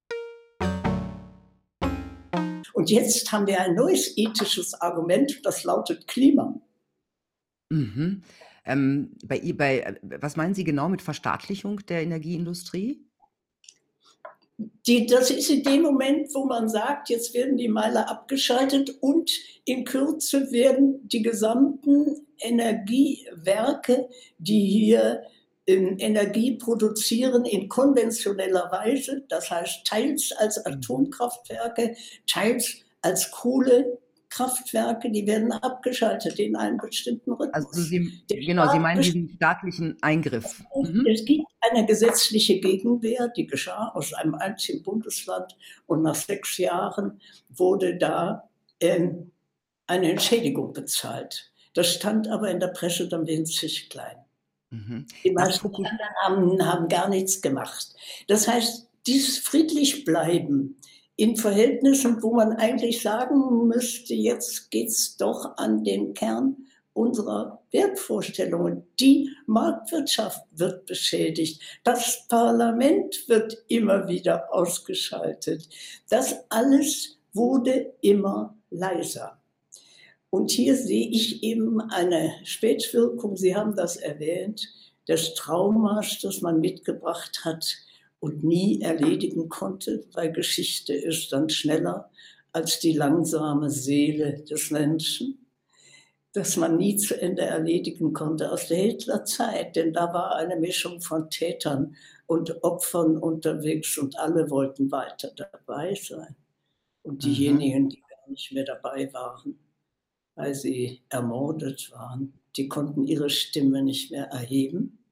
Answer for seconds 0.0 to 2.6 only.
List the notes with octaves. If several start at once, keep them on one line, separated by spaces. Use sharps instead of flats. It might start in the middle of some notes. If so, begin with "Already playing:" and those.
A#4
F2 F#3 D5 D#6 G6
A#1 F#2 A#2 D3 F#3 A3
C2 F2 C4 C#4 D#7
F3 D#4